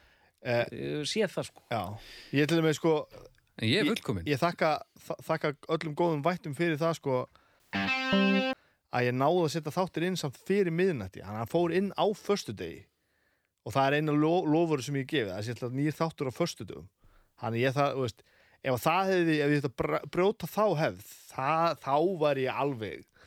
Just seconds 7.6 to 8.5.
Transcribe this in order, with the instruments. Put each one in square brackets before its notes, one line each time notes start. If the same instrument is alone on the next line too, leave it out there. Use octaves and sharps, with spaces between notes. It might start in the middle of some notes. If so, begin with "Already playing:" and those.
[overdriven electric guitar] G2
C4
[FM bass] G3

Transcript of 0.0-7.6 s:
Eh, Ég sé það sko já. ég til og með sko En ég er fullkomin. ég þakka, þa- þakka öllum góðum vættum fyrir það sko